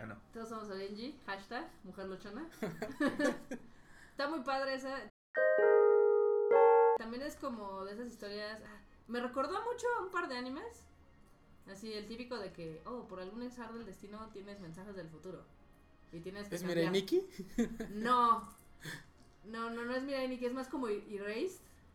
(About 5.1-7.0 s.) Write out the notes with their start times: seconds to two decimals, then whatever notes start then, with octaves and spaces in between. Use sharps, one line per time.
5.35 C5 D#5 G6 A#6
5.58 G#4 A#4
6.51 A#4 C#5 G5 A5